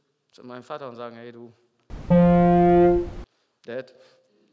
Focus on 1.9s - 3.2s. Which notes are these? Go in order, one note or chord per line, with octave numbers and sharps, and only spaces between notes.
F3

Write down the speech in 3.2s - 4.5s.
Dad,